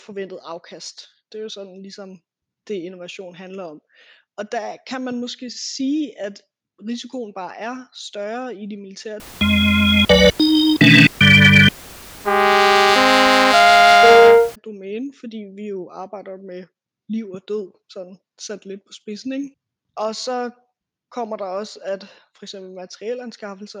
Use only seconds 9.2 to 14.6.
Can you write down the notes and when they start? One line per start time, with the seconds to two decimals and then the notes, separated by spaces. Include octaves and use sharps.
9.41 F2 G#3
10.10 G#1 D2 F#3 B4 D5
10.40 D#4
10.81 B2 D#3 E3 A3 C#4 D4
11.21 G2 D3 G3
12.27 G#3 G4
12.96 C4
13.54 F5
14.03 A#4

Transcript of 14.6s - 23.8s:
domæne, fordi vi jo arbejder med liv og død, sådan sat lidt på spidsen. Ikke? Og så kommer der også, at for eksempel materielanskaffelser,